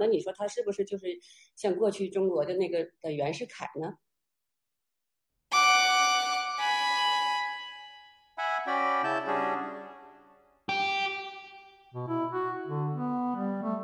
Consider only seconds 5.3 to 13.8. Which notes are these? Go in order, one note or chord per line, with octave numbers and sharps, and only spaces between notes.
F#5 D6
G#5 B5
E5 F#5 G#5 B5
C#4 F#4 D5 G5 B5
C#3 E4 A5 G6
G3 C#4 D4 F#4 G#4
G4
B2
E4
F#4
D3
B3
G3
A3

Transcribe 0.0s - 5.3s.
那你说他是不是就是像过去中国的那个的袁世凯呢？